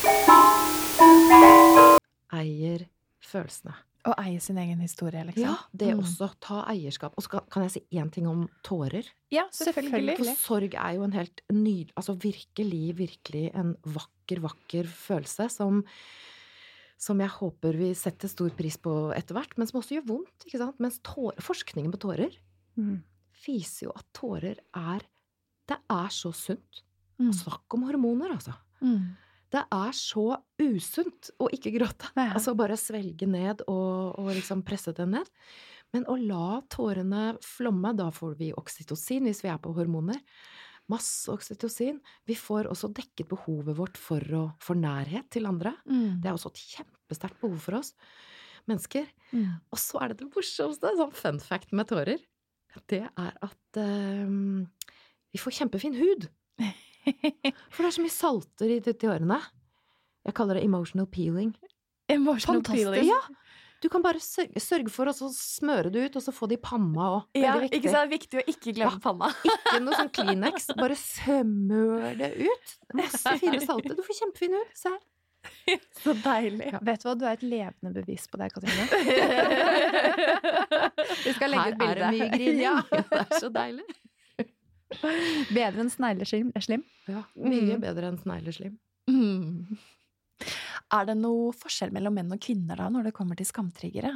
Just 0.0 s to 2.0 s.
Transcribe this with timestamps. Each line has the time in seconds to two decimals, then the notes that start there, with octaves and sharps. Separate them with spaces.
0.04 G#4 E5 G5
0.27 D#4 F4 G4 G#5 C6 E6
0.99 E4 F4 E5
1.29 E4 F#5 A5 B5 C#6 D6
1.41 G#4 D5 F5 G5 A#5 C6
1.75 A#4 B4 D5 A5 C6